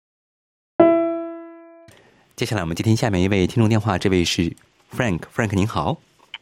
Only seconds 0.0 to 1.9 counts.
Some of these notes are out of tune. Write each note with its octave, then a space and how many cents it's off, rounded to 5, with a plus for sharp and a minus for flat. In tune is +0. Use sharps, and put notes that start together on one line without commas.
E4 +20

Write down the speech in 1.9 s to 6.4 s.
接下来我们接听下面一位听众电话，这位是 Frank，Frank 您好，